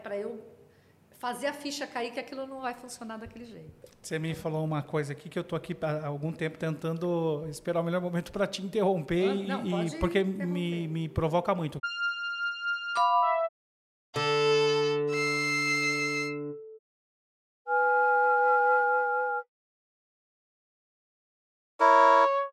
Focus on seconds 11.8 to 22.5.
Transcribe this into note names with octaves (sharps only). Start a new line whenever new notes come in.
F6
F5 B5 D6
E5
D3 A4
E6 C7
B4 G#5 F6
E4 A#4 C#5